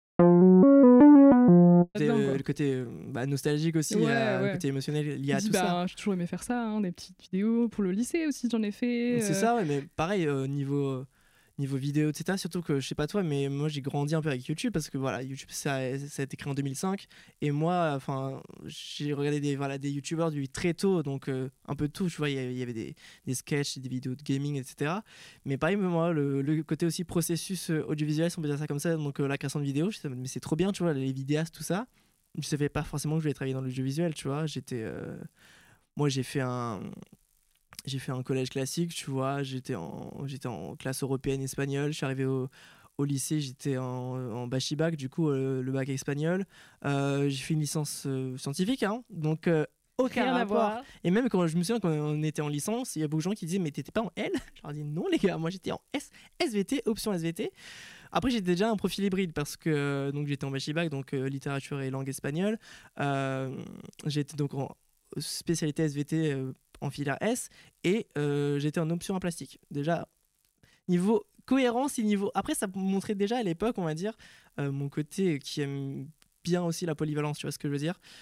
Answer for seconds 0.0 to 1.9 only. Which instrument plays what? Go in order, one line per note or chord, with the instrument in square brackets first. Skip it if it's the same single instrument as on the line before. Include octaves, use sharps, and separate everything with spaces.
[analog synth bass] F3
F#3
C#4
B3
D4
C#4
B3
F3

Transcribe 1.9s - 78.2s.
côté, dedans. euh, quoi. le côté bah, nostalgique aussi, Ouais, ouais. le côté émotionnel lié à tout ça. bah, J'ai toujours aimé faire ça, hein, des petites vidéos pour le lycée aussi, j'en ai fait. C'est euh, ça, ouais, mais pareil, euh, niveau, niveau vidéo, etc. Surtout que je sais pas toi, mais moi j'ai grandi un peu avec YouTube parce que voilà, YouTube ça, a- été créé en 2005 et moi, enfin, j'ai regardé des, voilà, des YouTubeurs depuis très tôt, donc euh, un peu tout, tu vois, il y avait- des, des sketchs, des vidéos de gaming, etc. Mais pareil, moi, le, le côté aussi processus euh, audiovisuel, si on peut dire ça comme ça, donc euh, la création de vidéos, je sais, mais c'est trop bien, tu vois, les vidéastes, tout ça. Je savais pas forcément que je voulais travailler dans l'audiovisuel, tu vois, j'étais. euh, Moi j'ai fait un j'ai fait un collège classique, tu vois. J'étais en, j'étais en classe européenne espagnole. Je suis arrivé au, au lycée, j'étais en, en bachibac, du coup, euh, le bac espagnol. Euh, j'ai fait une licence euh, scientifique, hein, donc aucun Rien à rapport. voir. Et même quand je me souviens quand on était en je y a beaucoup de gens qui disaient mais t'étais pas en L? Je leur dis non les gars, moi j'étais en S, SVT, option SVT. Après j'étais déjà un profil hybride parce que donc j'étais en bachibac, donc littérature et langue espagnole. J'étais donc en spécialité SVT en filière S et euh, j'étais en option en plastique. Déjà niveau cohérence et niveau après ça montrait déjà à l'époque on va dire euh, mon côté qui aime bien aussi la polyvalence tu vois ce que je veux dire?